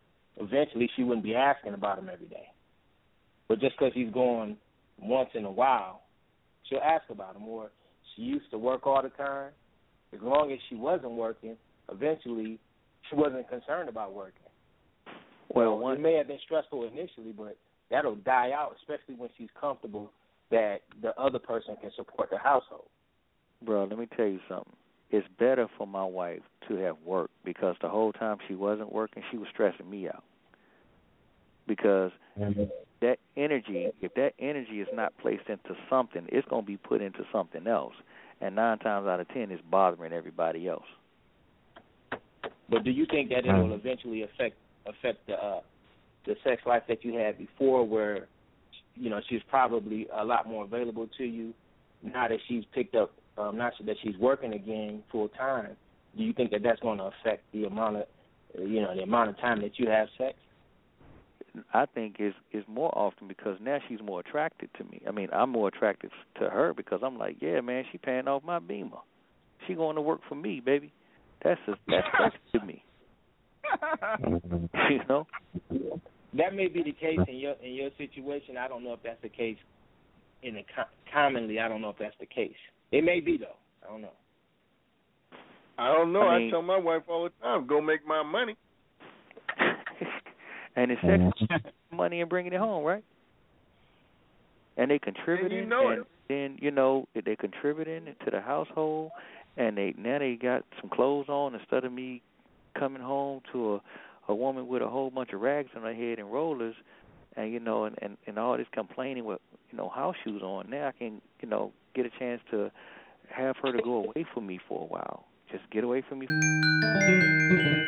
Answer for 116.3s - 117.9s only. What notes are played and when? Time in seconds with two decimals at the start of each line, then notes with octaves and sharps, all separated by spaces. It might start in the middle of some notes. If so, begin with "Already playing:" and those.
Already playing: D#3 G6
116.42 D7
116.63 F#6
116.82 A3 A6
116.95 G3
117.01 C7
117.08 F#3
117.21 D#3 G6
117.40 D7
117.51 F#3
117.57 D#3
117.60 F#7
117.65 D3
117.72 D#3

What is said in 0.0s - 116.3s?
eventually she wouldn't be asking about him every day. But just because he's gone once in a while, she'll ask about him. Or she used to work all the time. As long as she wasn't working, eventually she wasn't concerned about working. Well, it one may have been stressful initially, but that'll die out, especially when she's comfortable that the other person can support the household. Bro, let me tell you something. It's better for my wife to have worked because the whole time she wasn't working, she was stressing me out. Because that energy, if that energy is not placed into something, it's going to be put into something else. And nine times out of ten, it's bothering everybody else. But do you think that it will eventually affect affect the uh, the sex life that you had before, where you know she's probably a lot more available to you now that she's picked up, um, not that she's working again full time? Do you think that that's going to affect the amount of you know the amount of time that you have sex? I think is is more often because now she's more attracted to me. I mean, I'm more attracted to her because I'm like, yeah, man, she paying off my beamer. She going to work for me, baby. That's a, that's sexy to me. you know. That may be the case in your in your situation. I don't know if that's the case in the co- commonly. I don't know if that's the case. It may be though. I don't know. I don't know. I I, tell my wife all the time, go make my money. and it's sexy money and bringing it home, right? And they contributing, And you know and it. then you know they contributing to the household, and they now they got some clothes on instead of me coming home to a a woman with a whole bunch of rags on her head and rollers, and you know, and and, and all this complaining with you know house shoes on. Now I can you know get a chance to have her to go away from me for a while, just get away from me